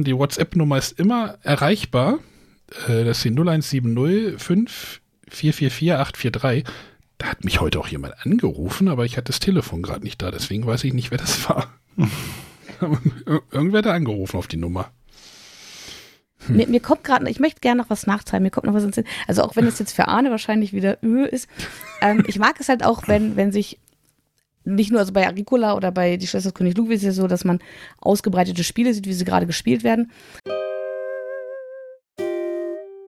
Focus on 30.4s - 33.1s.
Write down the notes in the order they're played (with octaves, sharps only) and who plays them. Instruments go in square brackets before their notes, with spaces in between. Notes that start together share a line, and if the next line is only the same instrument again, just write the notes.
[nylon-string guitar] G4 D#5 [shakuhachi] C5
[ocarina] F4 [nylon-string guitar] G4 [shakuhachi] D#5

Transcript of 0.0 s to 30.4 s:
Die WhatsApp-Nummer ist immer erreichbar. Äh, das ist die 0170 5 444 843. Da hat mich heute auch jemand angerufen, aber ich hatte das Telefon gerade nicht da, deswegen weiß ich nicht, wer das war. Ir- Irgendwer hat da angerufen auf die Nummer. Hm. Mir, mir kommt gerade, ich möchte gerne noch was nachteilen, mir kommt noch was ins Sinn. Also auch wenn es jetzt für Arne wahrscheinlich wieder Öh ist. Ähm, ich mag es halt auch, wenn, wenn sich nicht nur also bei Agricola oder bei Die Schwester des König Ludwig ist es ja so, dass man ausgebreitete Spiele sieht, wie sie gerade gespielt werden.